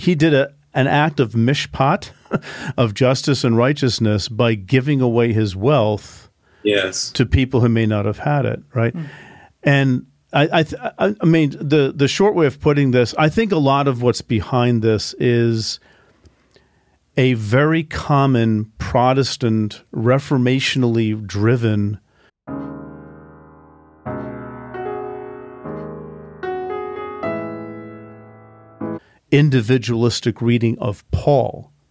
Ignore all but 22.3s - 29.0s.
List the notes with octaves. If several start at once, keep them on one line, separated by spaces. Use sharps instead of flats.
D#2 C#3 G#3
C#2 B2 G#3
F#4
G#4
D#2 D#3 G#3
F#4
G#4
G#4
A2 E3 G#3 E5
A2 E3 G#3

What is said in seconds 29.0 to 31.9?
individualistic reading of Paul